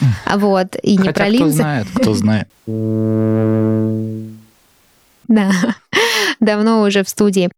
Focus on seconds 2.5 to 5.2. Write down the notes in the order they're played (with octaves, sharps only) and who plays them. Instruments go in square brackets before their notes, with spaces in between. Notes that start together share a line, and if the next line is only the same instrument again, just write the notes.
[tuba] A2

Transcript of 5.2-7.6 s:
Да, давно уже в студии.